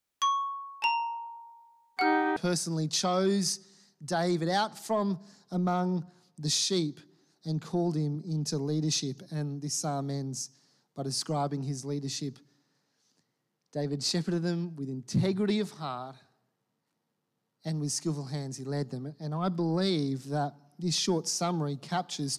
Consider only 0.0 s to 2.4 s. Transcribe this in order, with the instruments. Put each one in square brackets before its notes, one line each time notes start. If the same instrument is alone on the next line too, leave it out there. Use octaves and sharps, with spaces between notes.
[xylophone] C#6
A5 A#5
[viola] D#4 G4 [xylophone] F#5 F6